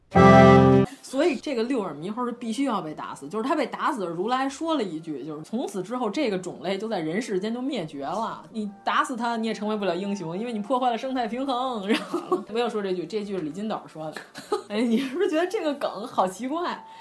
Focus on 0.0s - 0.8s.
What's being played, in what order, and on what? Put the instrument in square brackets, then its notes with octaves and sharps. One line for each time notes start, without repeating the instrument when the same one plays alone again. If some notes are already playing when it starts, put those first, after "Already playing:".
[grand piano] F2 [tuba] C3 [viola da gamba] G3 [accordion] G4 E5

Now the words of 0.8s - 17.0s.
所以这个六耳猕猴是必须要被打死。就是他被打死，如来说了一句，就是从此之后这个种类就在人世间就灭绝了。你打死他，你也成为不了英雄，因为你破坏了生态平衡。然后 没有说这句，这句是李金斗说的。哎，你是不是觉得这个梗好奇怪？